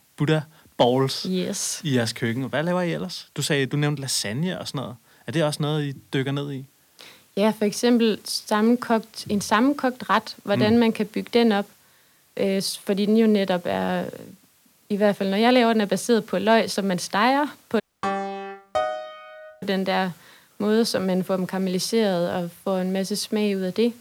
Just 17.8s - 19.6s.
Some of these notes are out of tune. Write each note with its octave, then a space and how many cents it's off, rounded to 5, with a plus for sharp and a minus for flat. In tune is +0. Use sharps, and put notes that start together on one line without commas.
G3 +0 D6 -30
D#5 +0 F#5 +0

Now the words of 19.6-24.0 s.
den der måde, som man får dem karamelliseret og får en masse smag ud af det.